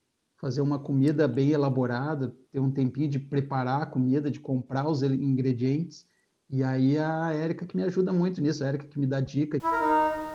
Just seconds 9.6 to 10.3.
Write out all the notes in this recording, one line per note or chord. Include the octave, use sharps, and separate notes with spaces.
E4
A#4
D#4